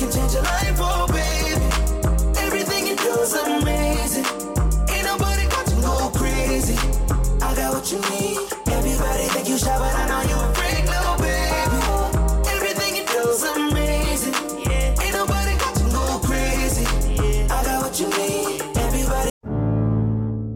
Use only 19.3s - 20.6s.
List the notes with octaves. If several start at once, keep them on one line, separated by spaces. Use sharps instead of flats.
A1 D2 D3